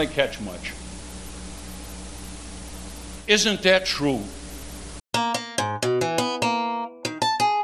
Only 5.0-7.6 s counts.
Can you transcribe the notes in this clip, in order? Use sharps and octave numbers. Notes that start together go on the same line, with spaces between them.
A#3
A#3
G#2
B2
E3
B3
A#3
D#3
A5
G#4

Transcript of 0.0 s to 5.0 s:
to catch much. Isn't that true?